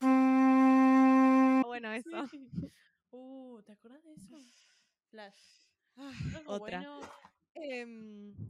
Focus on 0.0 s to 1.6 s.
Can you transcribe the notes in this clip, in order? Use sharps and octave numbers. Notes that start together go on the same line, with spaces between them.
C4